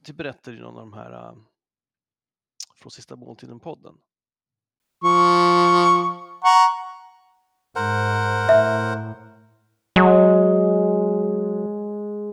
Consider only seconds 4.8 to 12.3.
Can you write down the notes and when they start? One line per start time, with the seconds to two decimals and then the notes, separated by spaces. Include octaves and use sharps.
5.04 F3 C#6
6.44 F#5 A#5 C#6
7.76 G#2 A#4 C5 F#5
8.49 A2 E5
9.96 F#3 G#3